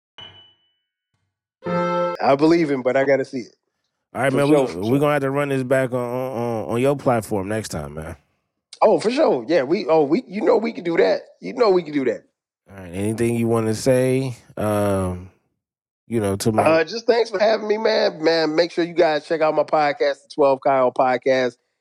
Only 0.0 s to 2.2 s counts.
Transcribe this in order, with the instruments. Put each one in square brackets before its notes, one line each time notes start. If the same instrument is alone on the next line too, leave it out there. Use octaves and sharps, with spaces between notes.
[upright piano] F#7
[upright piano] F3 [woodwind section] G#4 A4 [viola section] C5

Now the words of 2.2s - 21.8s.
I believe him, but I gotta see it. All right, For man. sure, we, we're sure. gonna have to run this back on, on on your platform next time, man. Oh, for sure. Yeah, we. Oh, we. You know we can do that. You know we can do that. All right. Anything you want to say? Um, you know, to my Uh, just thanks for having me, man. Man, make sure you guys check out my podcast, the Twelve Kyle Podcast.